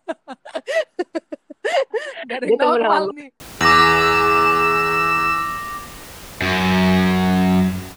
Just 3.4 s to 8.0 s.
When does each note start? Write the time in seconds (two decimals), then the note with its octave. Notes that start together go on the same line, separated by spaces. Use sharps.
3.61 E2 G#4 D6 E6 A#6 F#7
6.42 F#2